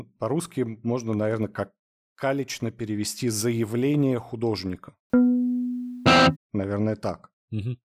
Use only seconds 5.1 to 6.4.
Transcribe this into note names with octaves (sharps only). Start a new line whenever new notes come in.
B3
E2 C4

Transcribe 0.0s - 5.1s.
по-русски можно, наверное, как калично перевести заявление художника.